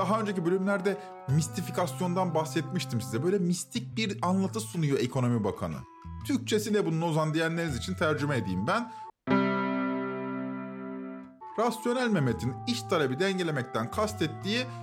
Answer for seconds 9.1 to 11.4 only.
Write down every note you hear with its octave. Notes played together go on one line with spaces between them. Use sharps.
C3 G3